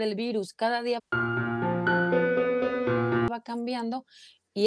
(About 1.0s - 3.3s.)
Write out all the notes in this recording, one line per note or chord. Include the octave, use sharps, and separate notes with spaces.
A#2 F6
A#2
F3
F3 F#6
B3
B3
B3
A#2
A#2